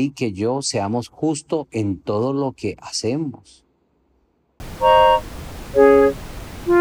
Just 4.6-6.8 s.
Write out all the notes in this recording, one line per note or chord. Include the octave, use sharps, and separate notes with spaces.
C5 D#5 A#5 C#6
C#4 G#4 C#5
F4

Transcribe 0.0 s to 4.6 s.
y que yo seamos justos en todo lo que hacemos.